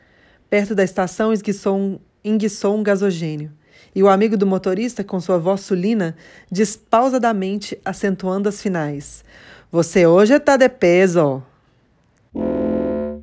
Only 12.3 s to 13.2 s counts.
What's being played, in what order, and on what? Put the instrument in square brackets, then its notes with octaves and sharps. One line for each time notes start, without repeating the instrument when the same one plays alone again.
[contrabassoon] F1 [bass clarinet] D2